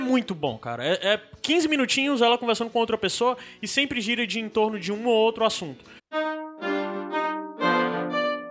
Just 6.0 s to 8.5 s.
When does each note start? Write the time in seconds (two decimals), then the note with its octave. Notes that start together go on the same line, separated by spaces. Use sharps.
6.12 D#4
6.61 G3 D4 F4
7.11 D#4
7.61 D3 F3 B3 D4 C5
8.11 D5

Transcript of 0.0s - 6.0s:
muito bom, cara. É, é 15 minutinhos ela conversando com outra pessoa e sempre gira de em torno de um ou outro assunto.